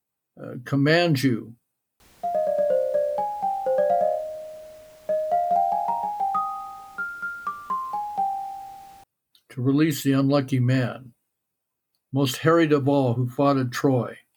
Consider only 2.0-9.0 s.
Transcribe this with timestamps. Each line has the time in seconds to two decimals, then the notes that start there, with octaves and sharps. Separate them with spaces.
2.23 F5
2.35 D#5
2.47 D5
2.58 D5
2.70 C5
2.94 D5
3.18 G#5
3.42 G5
3.66 C5
3.78 D5
3.90 F5
4.01 D#5
5.09 D#5
5.32 F5
5.51 F5
5.56 G5
5.72 G#5
5.88 A#5
6.03 G#5
6.20 G5
6.35 D#6
6.98 F6
7.22 F6
7.47 D6
7.70 C6
7.93 G#5
8.18 G5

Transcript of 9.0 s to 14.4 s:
to release the unlucky man, most harried of all, who fought at Troy